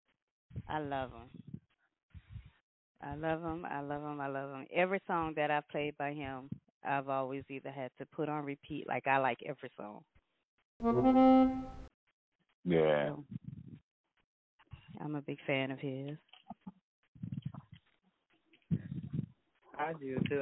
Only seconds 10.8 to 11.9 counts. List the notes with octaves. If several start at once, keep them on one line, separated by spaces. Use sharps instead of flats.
A#3
B2
C4
C4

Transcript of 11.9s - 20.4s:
Yeah. So, I'm a big fan of his. I do too.